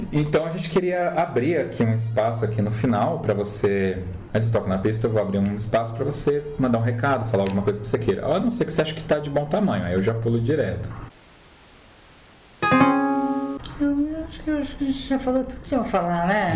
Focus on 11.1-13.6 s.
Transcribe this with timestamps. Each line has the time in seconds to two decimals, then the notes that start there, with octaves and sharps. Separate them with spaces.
12.62 G#4
12.71 C4
12.80 C#4